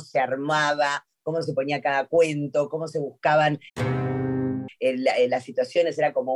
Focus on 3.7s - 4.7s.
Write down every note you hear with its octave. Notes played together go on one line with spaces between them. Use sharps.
E2 G#2 C3